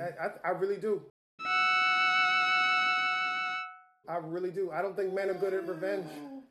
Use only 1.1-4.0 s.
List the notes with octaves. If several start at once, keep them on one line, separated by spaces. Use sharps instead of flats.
F#5 E6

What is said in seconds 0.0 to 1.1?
I, I, I really do.